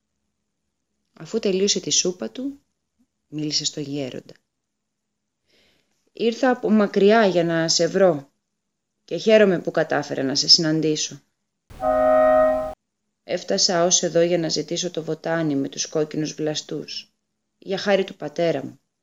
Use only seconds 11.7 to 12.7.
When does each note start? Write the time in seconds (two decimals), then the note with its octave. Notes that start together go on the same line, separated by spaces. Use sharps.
11.81 C4 D#5 F#5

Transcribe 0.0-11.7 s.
Αφού τελείωσε τη σούπα του, μίλησε στο γέροντα. «Ήρθα από μακριά για να σε βρω και χαίρομαι που κατάφερα να σε συναντήσω.